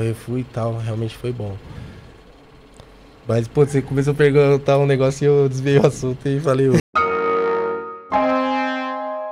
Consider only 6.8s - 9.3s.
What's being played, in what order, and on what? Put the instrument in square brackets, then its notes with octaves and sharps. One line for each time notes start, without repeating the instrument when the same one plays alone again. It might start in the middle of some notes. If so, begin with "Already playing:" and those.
[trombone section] A1 F#2 A#4 [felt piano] D#6 F6 C#7
[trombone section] C4 [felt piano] D#5 G#5 C6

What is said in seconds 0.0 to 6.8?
Aí eu fui e tal, realmente foi bom. Mas, pô, você começou a perguntar um negócio e eu desviei o assunto e falei.